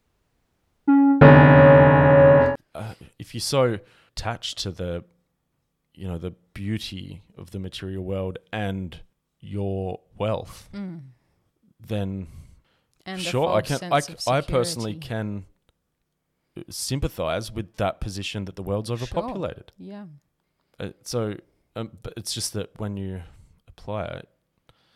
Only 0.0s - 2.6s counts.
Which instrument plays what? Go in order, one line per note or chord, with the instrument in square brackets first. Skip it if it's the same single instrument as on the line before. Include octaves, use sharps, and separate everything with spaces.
[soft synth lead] C#4
[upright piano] F1 E2 [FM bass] D3 [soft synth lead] C#5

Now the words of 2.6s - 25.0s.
uh, if you're so attached to the you know the beauty of the material world and your wealth Mm. then And sure i can I, sense c- of I personally can uh, sympathize with that position that the world's overpopulated Yeah. Uh, so um, but it's just that when you apply it